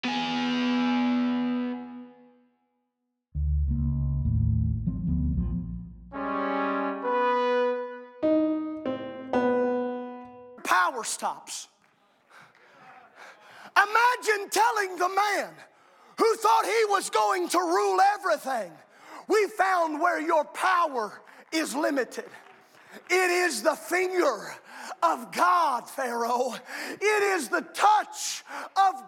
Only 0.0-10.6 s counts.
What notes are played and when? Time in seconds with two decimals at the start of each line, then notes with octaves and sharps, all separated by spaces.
0.05 B3 G#5
3.35 D2
3.68 C#2 A#3
4.25 A1 D#2 A2
4.87 F3 F#3 C4
5.06 E1 D2 F3 B3
5.33 A#1 F3
6.14 G3 G#3 C#4
7.04 B3 B4
8.23 D#4
8.86 C4
9.33 B3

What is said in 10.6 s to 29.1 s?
power stops. Imagine telling the man who thought he was going to rule everything, we found where your power is limited. It is the finger of God, Pharaoh. It is the touch of